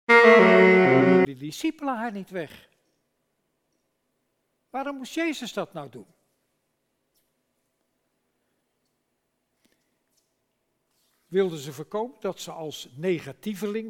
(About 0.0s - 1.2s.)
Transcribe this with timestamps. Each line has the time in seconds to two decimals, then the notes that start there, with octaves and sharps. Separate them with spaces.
0.09 A#3
0.24 A3
0.39 F#3
0.86 C3
1.01 F#3